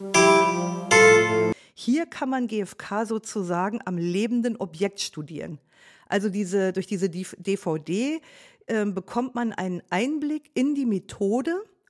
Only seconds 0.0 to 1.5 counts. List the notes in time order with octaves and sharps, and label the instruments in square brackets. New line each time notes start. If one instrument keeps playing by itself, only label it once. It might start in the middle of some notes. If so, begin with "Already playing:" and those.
Already playing: [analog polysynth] G3
[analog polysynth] F3 [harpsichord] E4 G4
[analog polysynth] F3
[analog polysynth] A2 [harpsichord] F4 A4
[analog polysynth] A2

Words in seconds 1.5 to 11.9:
Hier kann man GFK sozusagen am lebenden Objekt studieren. Also diese, durch diese DVD äh, bekommt man einen Einblick in die Methode